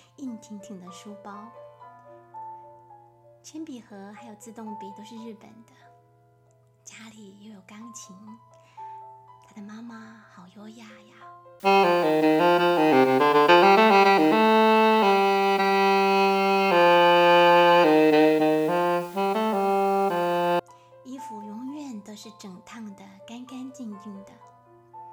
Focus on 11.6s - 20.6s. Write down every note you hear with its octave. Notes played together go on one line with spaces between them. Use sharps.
G3
F3
D#3
D#3
F3
F3
D#3
C3
C3
D3
D3
F3
G3
A3
G3
G3
D#3
A3
G3
G3
F3
D#3
D#3
D#3
F3
G3
A3
G3
F3